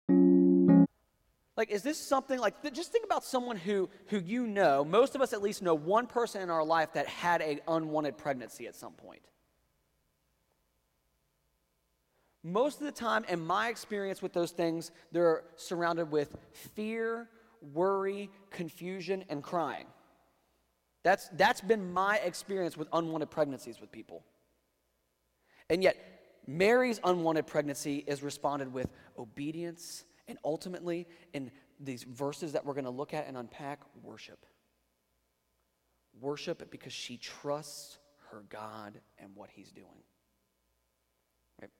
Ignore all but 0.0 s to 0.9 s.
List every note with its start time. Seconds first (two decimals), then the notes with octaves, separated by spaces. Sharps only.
0.09 F#3 C#4 F4
0.68 F3 G#3 C#4